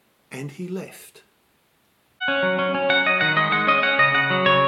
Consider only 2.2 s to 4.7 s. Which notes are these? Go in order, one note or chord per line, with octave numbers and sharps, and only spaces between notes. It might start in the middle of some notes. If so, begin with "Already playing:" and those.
Already playing: F#5
C#4
F#3
C#4
C#4
F#3 F#5
F#3 D#5
D#3 F#5
G#3 D#5
G#3 F#5
C#4 D#5
C#4 F#5
C#3 D#5
C#3 F#5
F#3
C#3 C#5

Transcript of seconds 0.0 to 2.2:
and he left.